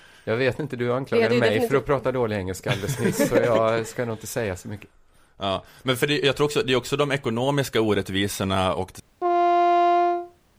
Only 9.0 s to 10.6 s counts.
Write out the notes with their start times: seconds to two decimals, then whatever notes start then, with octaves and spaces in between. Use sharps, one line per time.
9.23 F4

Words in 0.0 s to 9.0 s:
Jag vet inte, du anklagade mig definitivt. för att prata dålig engelska alldeles nyss, så jag ska nog inte säga så mycket. Ja, men för det, jag tror också, det är också de ekonomiska orättvisorna och det